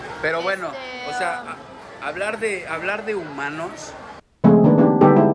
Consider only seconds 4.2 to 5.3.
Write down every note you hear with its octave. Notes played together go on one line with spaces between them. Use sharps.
C#3 F3 G#3 A3 C4 G#4
D#3 A#3 D4 B4
B3 C4 D4 D#4 G4
D3 G3 B3 D#4 G4 A4
G#3 E4 C5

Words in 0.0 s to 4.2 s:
Pero bueno, este, o sea, um, hablar de, hablar de humanos,